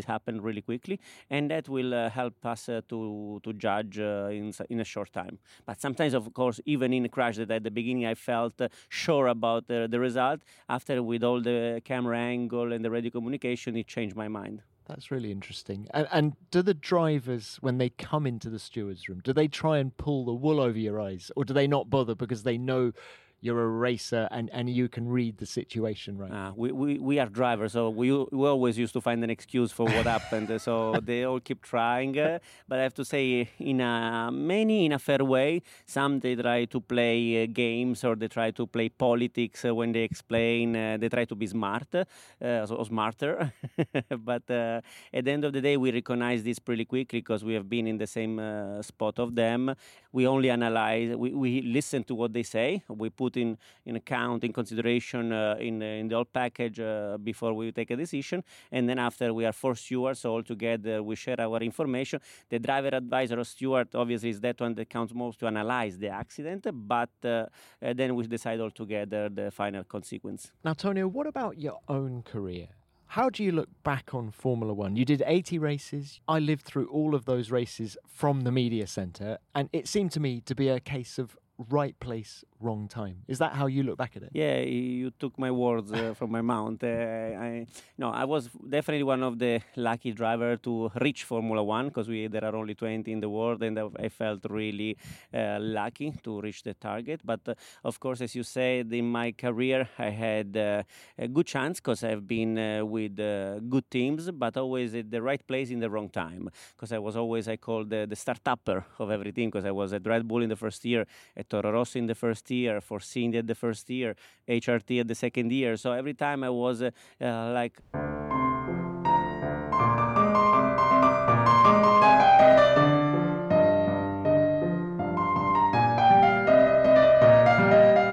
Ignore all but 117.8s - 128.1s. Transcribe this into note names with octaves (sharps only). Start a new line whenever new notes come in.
D2
C3 C6
F3
D2 A#5
D2
C6
A#2 D6
D6
G#3 D6
C6
C2 D6
C6
C2
D6
A#2 D6
C6
G#3 D6
C6
C2 G#5
G5
C2 D#5
D5
D3 D5
F3
G2 D#5
G2
D3 D#5
F3
G2 F5
C6
G2 C6
A#5
A#2 G#5
G5
G3
F5
C2 D#5
D#5
C2 D#5
D5
D#5
A#2 D#5
F5
G3
D#5
F5